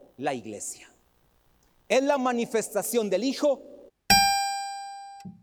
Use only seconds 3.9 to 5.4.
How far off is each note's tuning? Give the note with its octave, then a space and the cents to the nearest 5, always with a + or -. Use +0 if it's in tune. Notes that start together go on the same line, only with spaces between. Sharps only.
G5 +25